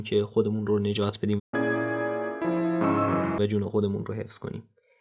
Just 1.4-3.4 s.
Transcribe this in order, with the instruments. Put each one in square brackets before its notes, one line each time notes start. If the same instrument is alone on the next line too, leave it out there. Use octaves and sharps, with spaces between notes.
[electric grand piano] A#2 C#4 E4 G#4 D5 G#6
F3 E4
G#2 C#3 C#4 D#5 C#6 E6
F#2 E3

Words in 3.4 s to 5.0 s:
و جون خودمون رو حفظ کنیم.